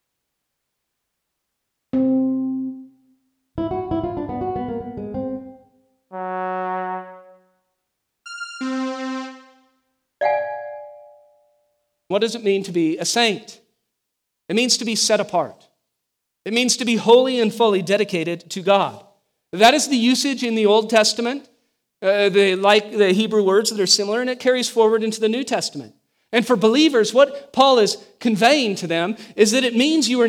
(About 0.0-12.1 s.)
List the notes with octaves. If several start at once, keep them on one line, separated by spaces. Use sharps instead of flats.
C4
E4
F#4
E4
F4
D4
B3
F#4
B3
A#3
B3
G#3
C4
F#3
F6
C4
D5 F5 F#5 G#5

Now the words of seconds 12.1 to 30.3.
What does it mean to be a saint? It means to be set apart. It means to be wholly and fully dedicated to God. That is the usage in the Old Testament, uh, the, like the Hebrew words that are similar, and it carries forward into the New Testament. And for believers, what Paul is conveying to them is that it means you are